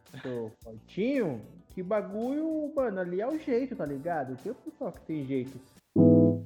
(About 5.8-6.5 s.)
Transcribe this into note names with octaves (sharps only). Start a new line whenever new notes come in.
G#2 E3 B3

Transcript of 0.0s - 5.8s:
tô fortinho que bagulho, mano, ali é o jeito, tá ligado? Tem o pessoal que tem jeito.